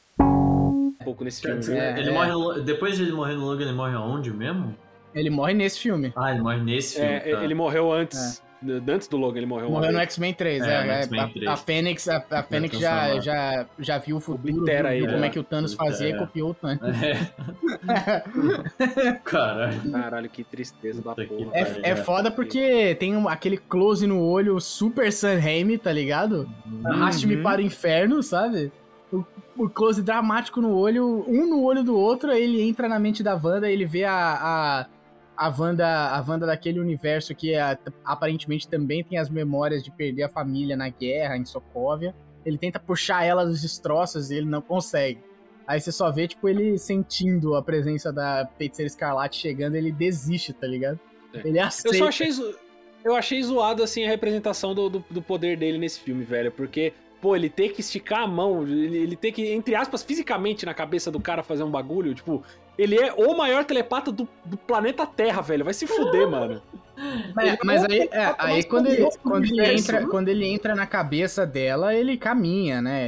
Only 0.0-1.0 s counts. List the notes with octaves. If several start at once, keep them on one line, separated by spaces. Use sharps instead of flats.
F#1 E2 C#3 C#4